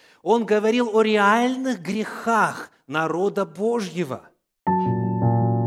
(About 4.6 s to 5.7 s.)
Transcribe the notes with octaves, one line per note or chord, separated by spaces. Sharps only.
F#3 A5
A#2
F#3
A#2
F#3